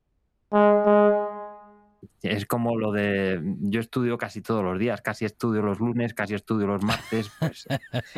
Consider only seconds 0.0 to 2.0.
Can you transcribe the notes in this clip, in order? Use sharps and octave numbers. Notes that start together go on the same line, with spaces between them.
G#3
G#3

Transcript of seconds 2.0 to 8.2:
es como lo de yo estudio casi todos los días, casi estudio los lunes, casi estudio los martes, pues